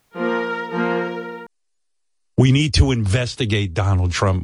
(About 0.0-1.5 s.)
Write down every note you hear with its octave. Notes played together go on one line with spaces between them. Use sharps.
F3 A#3 A#4
F3 A#3 A#4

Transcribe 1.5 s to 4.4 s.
We need to investigate Donald Trump